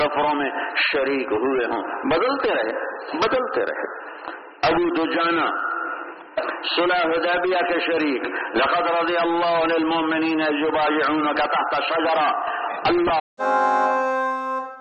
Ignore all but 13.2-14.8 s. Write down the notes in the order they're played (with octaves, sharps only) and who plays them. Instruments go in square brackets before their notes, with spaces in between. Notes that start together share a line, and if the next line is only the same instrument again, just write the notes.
[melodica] G#3 C4 C#4 F#4 C5